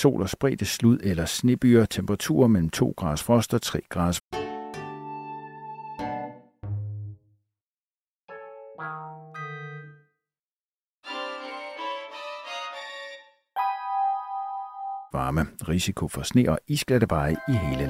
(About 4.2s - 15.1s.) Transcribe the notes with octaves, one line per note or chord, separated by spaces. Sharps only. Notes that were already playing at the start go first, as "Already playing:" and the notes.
A3 D4 F#4 A4 F5
D3 B3 G4 A5
B2 G3 A#3 D4 C5
G#2
A4 C#5 G#5
D#3 E4
D3 D#6 G6 B6
C4 D4 E4 G4 F6 A6
C4 D4 A#4 C#7
E4 A4 C#5
D5 D#5 A5 B5 E6
C#5 D#5 F5 A#5 D#6 F#6
C#5 A5 A6 A#6 D7
G5 G#5 B5 D#6